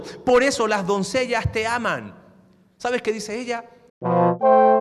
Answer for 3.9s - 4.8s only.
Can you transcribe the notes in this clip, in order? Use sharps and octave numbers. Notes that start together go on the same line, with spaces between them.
B2 F3
A3 C5 G5